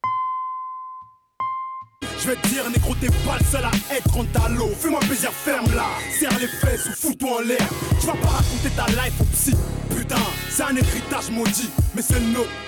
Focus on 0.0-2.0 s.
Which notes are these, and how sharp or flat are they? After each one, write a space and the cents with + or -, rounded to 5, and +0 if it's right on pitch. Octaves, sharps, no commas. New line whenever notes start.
C6 -25
C6 +5